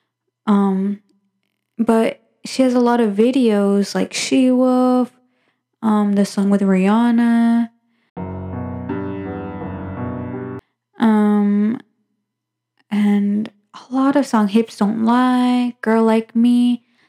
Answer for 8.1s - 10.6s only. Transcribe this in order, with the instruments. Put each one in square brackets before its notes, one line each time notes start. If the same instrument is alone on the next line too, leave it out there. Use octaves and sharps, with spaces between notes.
[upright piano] F#1 [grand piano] F#2
[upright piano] B2
[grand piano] G2 [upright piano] G3
[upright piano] E2
F#1
B2
G3